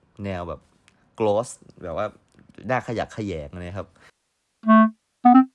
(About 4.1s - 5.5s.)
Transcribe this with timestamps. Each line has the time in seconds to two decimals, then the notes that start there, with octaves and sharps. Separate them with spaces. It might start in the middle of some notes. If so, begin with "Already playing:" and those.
4.66 A3
5.25 B3
5.35 C4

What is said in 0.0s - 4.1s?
แนวแบบ g l o s s แบบว่าหน้าขยักขยงนะครับ